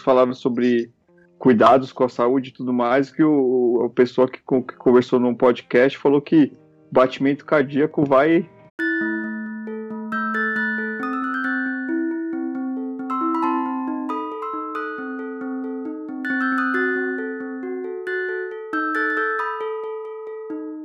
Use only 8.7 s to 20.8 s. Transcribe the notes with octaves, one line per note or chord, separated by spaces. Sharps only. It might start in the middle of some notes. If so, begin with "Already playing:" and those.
E4 F#6 A6
A3
A3
A3
A4
A3
A3 E6 G6
A4 F#6 A6
A3 F#6 A6
A4
C4 D#6
E6
C4 F#6
G6
C4 F#6 A6
C4
E4
E4
C4
C4
A4
C4
C6 E6
E4
B5
C4 A5 C6
C4
D#4
A4 B5 D#6
A4
C6 E6
D#4
A4 D#6 F#6
C4
A4
C4
A4
D#4
C4
F#6 A6
C4
E6 G6
C4
D#6 F#6
F#4 F#6 A6
C4
A4
C4
F#4
A4
F#4 F#6 A6
A4
A4
D#4 E6 G6
A4 F#6 A6
A6
A4 E6 G6
A4 B5 D#6
A4
A4
A4
A4
D#4